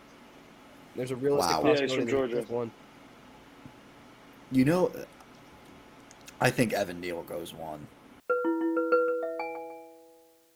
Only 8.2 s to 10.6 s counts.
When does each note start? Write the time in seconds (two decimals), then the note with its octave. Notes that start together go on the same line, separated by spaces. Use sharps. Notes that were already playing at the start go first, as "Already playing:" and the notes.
8.30 B4
8.45 E4
8.61 E4
8.77 B4
8.92 B4
9.08 B4
9.23 E5
9.39 G#5
9.55 G#5
9.70 G#5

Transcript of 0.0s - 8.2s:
There's a realistic Wow. Yeah, he's from Georgia. one. you know I think Evan Neal goes one.